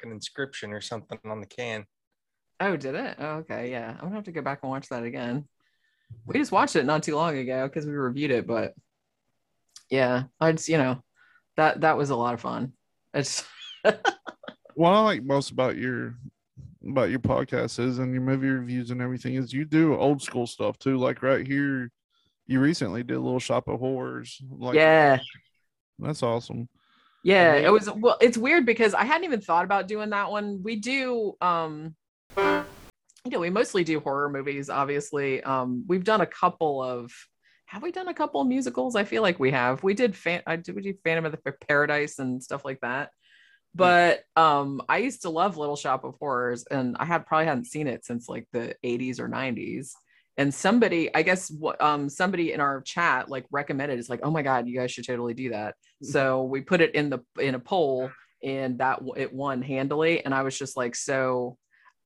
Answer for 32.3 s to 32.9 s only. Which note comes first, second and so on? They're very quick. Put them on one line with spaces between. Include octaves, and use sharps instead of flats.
G3 F3 D4